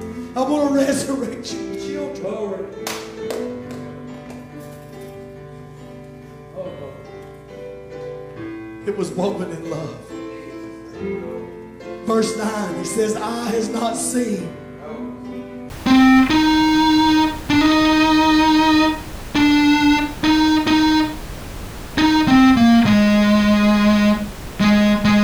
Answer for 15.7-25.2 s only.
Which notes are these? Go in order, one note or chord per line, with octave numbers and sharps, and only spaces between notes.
C4
D#4
D4
D#4
D4
D#4
D#4
D#4
C4
A#3
G#3
G#3
G#3